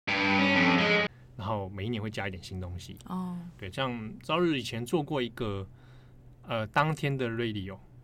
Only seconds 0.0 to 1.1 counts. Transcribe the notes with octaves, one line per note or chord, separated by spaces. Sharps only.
G2
C#4
F2
G#3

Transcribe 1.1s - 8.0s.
然后每一年会加一点新东西。哦，对，像《朝日》以前做过一个 呃当天的 radio，